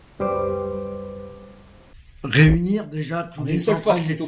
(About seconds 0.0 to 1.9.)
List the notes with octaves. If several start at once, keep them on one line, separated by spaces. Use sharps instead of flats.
C#2 F#2 G3 B4 C5 D6